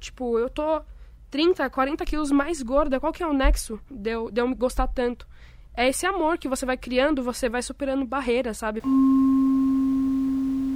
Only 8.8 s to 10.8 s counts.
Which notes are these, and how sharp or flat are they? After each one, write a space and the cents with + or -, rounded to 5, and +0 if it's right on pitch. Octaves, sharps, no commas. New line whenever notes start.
C4 +35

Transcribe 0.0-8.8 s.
Tipo, eu tô 30, 40 quilos mais gorda. Qual que é o nexo de eu, de eu me gostar tanto? É esse amor que você vai criando, você vai superando barreiras, sabe?